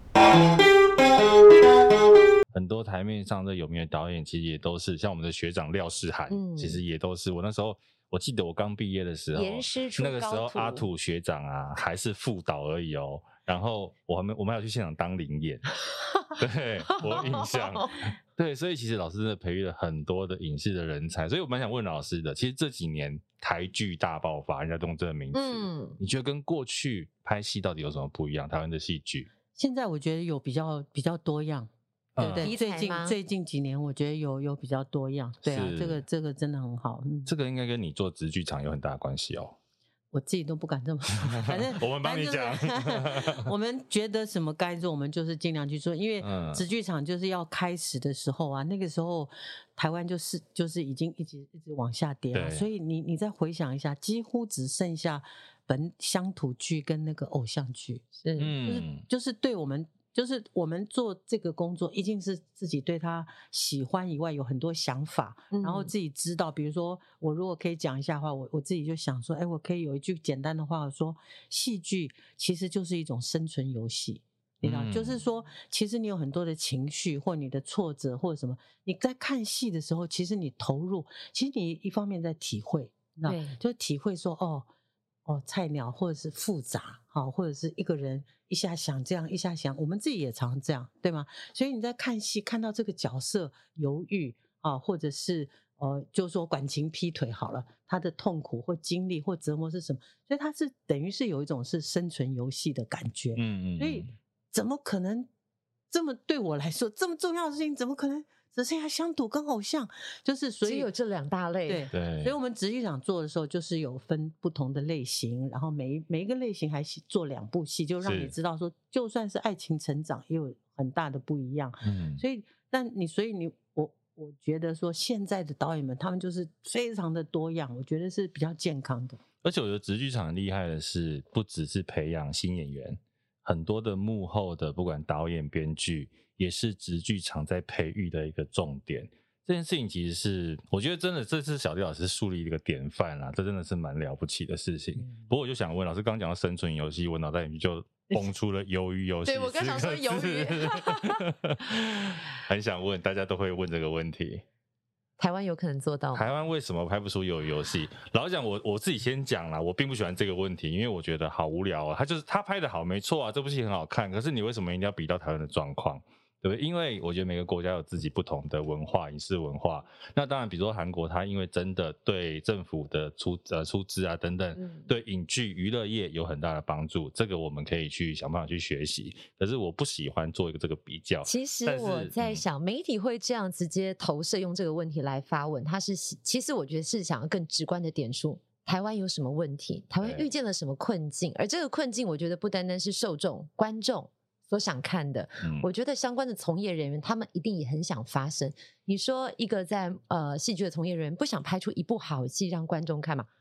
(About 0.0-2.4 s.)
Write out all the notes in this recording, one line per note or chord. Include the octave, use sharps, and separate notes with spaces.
G#2
E3
G4
C4
G#3
E4
B3
G#3
G4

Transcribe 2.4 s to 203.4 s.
很多台面上的有名的导演，其实也都是像我们的学长廖世涵，嗯、其实也都是。我那时候我记得我刚毕业的时候，那个时候阿土学长啊还是副导而已哦。然后我还没我们还要去现场当灵演，对我印象。对，所以其实老师真的培育了很多的影视的人才。所以我蛮想问老师的，其实这几年台剧大爆发，人家都用这个名词，嗯、你觉得跟过去拍戏到底有什么不一样？台湾的戏剧现在我觉得有比较比较多样。对对，最近最近几年，我觉得有有比较多样。对啊，这个这个真的很好。这个应该跟你做直剧场有很大的关系哦。我自己都不敢这么说，反正 我们帮你讲。我们觉得什么该做，我们就是尽量去做。因为直剧场就是要开始的时候啊，那个时候台湾就是就是已经一直一直往下跌了，所以你你再回想一下，几乎只剩下本乡土剧跟那个偶像剧，是就是就是对我们。就是我们做这个工作，一定是自己对他喜欢以外，有很多想法，然后自己知道。比如说，我如果可以讲一下话，我我自己就想说，哎，我可以有一句简单的话说，戏剧其实就是一种生存游戏，你知道，就是说，其实你有很多的情绪，或你的挫折，或者什么，你在看戏的时候，其实你投入，其实你一方面在体会，那就体会说，哦。哦，菜鸟或者是复杂，好，或者是一个人一下想这样，一下想，我们自己也常这样，对吗？所以你在看戏，看到这个角色犹豫啊，或者是呃，就说感情劈腿好了，他的痛苦或经历或折磨是什么？所以他是等于是有一种是生存游戏的感觉，嗯嗯，所以怎么可能这么对我来说这么重要的事情，怎么可能？只剩下乡土跟偶像，就是所以只有这两大类。对对，所以我们直剧场做的时候，就是有分不同的类型，然后每每一个类型还做两部戏，就让你知道说，就算是爱情成长，也有很大的不一样。嗯，所以，但你所以你我我觉得说，现在的导演们他们就是非常的多样，我觉得是比较健康的。而且我觉得直剧场厉害的是，不只是培养新演员。很多的幕后的，不管导演、编剧，也是直剧场在培育的一个重点。这件事情其实是，我觉得真的，这次小迪老师树立一个典范啦，这真的是蛮了不起的事情。嗯、不过我就想问老师，刚刚讲到生存游戏，我脑袋里面就 蹦出了鱿鱼游戏。对，我刚想说鱿鱼，很想问，大家都会问这个问题。台湾有可能做到吗？台湾为什么拍不出有游戏？老实讲，我我自己先讲啦，我并不喜欢这个问题，因为我觉得好无聊啊。他就是他拍的好，没错啊，这部戏很好看。可是你为什么一定要比到台湾的状况？对，因为我觉得每个国家有自己不同的文化、影视文化。那当然，比如说韩国，它因为真的对政府的出呃出资啊等等，嗯、对影剧娱乐业有很大的帮助，这个我们可以去想办法去学习。可是我不喜欢做一个这个比较。其实我在想，媒体会这样直接投射用这个问题来发问，它是其实我觉得是想要更直观的点出台湾有什么问题，台湾遇见了什么困境，而这个困境，我觉得不单单是受众观众。所想看的，嗯、我觉得相关的从业人员，他们一定也很想发声。你说一个在呃戏剧的从业人员不想拍出一部好戏让观众看吗？